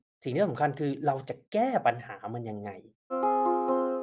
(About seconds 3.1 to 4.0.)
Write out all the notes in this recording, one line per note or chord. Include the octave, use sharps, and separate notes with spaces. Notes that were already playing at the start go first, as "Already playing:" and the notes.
Already playing: C4 F4
G#4
F4
C4